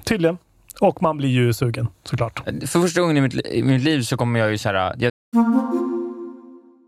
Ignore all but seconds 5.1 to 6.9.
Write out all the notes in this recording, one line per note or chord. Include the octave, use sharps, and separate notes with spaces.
A#3
C4
F4